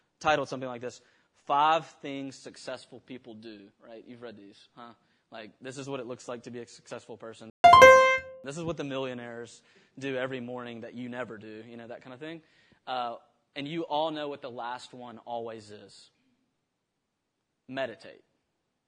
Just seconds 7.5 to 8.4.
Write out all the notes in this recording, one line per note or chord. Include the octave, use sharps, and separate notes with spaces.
F5
C6
C5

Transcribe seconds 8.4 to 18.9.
This is what the millionaires do every morning that you never do. You know that kind of thing. Uh, and you all know what the last one always is. Meditate.